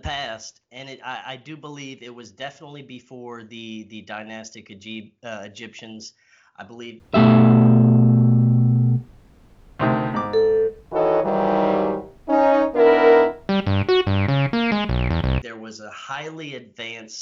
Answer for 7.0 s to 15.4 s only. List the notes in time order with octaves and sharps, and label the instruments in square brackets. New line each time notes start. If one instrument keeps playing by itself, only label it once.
[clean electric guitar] B2 A3 G4 E5
[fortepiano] D2 C3 D#3
G#2 D6
[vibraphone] A4
[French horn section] D#3 E3 F#4 A4 C#5 D#5
G#2 D#3 E3 F#3 G3
C#4 D#4
D#3 B3 D4 E4 A#4
[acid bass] G3
G2
F#4
G2
C#3
A#3
G#3
B1
E2
C2